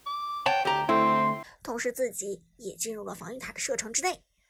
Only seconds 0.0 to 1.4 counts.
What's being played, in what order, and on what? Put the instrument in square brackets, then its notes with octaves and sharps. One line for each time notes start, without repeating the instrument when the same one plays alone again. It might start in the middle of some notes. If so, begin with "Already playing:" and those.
[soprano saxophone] D6
[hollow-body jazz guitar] C#5 F#5 A5 [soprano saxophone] G5
[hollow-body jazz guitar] D2 A#5 [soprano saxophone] G4
[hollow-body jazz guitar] D2 A3 E4 [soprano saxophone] C4 [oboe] C6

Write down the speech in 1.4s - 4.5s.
同时自己也进入了防御塔的射程之内。